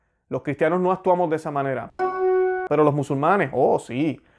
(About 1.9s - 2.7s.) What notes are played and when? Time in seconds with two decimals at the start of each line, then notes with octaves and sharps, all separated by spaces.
1.99 F#4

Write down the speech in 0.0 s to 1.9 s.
Los cristianos no actuamos de esa manera.